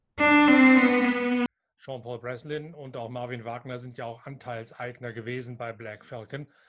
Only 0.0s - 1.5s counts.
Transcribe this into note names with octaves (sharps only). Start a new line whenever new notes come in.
D4
C4
B3
B3